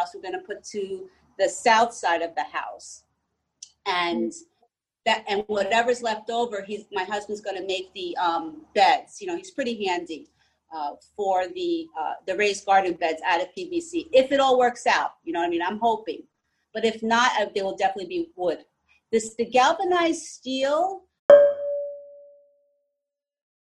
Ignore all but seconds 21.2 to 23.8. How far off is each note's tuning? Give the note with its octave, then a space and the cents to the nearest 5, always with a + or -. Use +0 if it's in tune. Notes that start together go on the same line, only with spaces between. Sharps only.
D5 -45